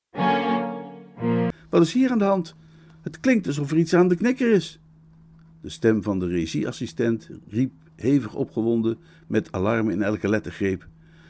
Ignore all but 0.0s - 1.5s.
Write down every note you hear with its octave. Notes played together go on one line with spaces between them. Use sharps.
D3 F#3 A#3 C#4
A#2 F3 A#3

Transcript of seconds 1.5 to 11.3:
wat is hier aan de hand? Het klinkt alsof er iets aan de knikker is. De stem van de regieassistent riep hevig opgewonden met alarm in elke lettergreep.